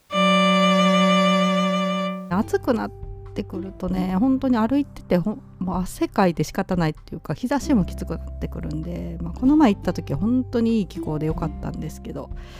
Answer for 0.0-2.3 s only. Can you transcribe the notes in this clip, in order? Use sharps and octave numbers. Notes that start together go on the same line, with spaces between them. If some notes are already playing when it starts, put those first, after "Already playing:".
F#3 D5